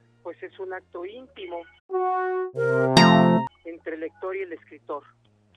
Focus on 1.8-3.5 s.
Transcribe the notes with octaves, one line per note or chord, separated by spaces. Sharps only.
F#4
C3 A#4
F3 A3 A#5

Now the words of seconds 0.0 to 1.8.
pues es un acto íntimo